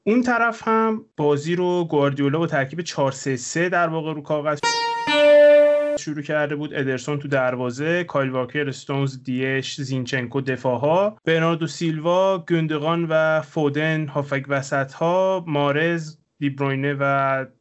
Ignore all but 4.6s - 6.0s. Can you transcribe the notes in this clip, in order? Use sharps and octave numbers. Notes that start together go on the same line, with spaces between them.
A#4
D4